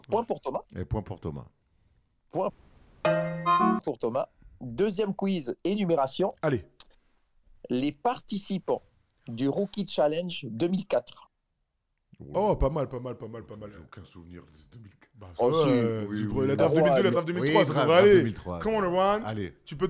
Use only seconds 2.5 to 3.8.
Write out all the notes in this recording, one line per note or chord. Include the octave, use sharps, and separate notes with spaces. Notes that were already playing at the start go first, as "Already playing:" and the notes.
E3 F3 D#5 A#6 C7
F4 C6 D#6
F#3 A3 E4 F#4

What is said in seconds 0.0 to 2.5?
quoi. Point pour Thomas. Et point pour Thomas. Point